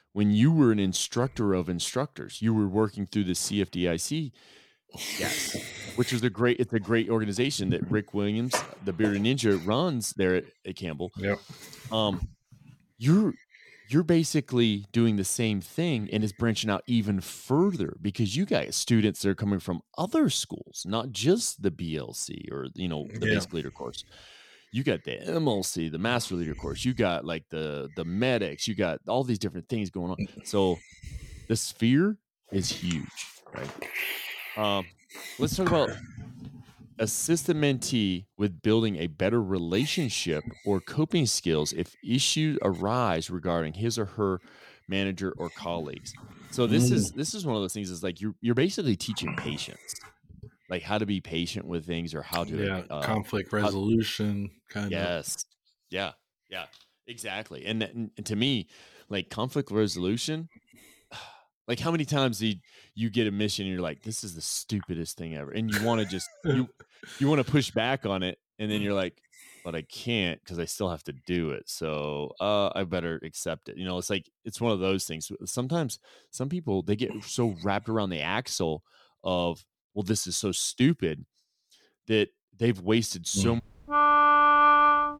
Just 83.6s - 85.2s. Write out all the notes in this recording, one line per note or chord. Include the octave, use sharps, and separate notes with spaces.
D4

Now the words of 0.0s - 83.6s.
When you were an instructor of instructors, you were working through the CFDIC, yes, which is a great it's a great organization that Rick Williams, the Bearded Ninja, runs there at, at Campbell. Yeah, Um, you're you're basically doing the same thing and is branching out even further because you guys students that are coming from other schools, not just the BLC or you know the yeah. basic leader course you got the MLC, the master leader course, you got like the the medics, you got all these different things going on. So the sphere is huge, right? Um, let's talk about assist the mentee with building a better relationship or coping skills if issues arise regarding his or her manager or colleagues. So this is mm. this is one of those things is like you're you're basically teaching patience like how to be patient with things or how to yeah uh, conflict resolution how, kind yes. of yes yeah yeah exactly and, and, to me like conflict resolution like how many times did you get a mission and you're like this is the stupidest thing ever and you want to just you you want to push back on it and then you're like but I can't because I still have to do it. So uh, I better accept it. You know, it's like it's one of those things. Sometimes some people they get so wrapped around the axle of well, this is so stupid that they've wasted so mm-hmm.